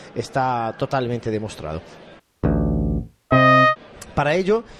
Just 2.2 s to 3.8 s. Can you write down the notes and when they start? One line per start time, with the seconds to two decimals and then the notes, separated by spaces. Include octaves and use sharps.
2.44 A1 D2
3.32 C3 D#5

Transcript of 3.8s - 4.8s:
Para ello,